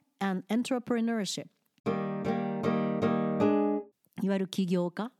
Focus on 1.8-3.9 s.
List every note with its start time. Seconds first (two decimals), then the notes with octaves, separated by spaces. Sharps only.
1.86 D#3 G3 A#3
2.25 D#3 G3 A#3
2.63 D#3 G3 A#3
3.02 D#3 G3 A#3
3.40 G#3 D4 G#4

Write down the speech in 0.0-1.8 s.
エントラプレナーシップ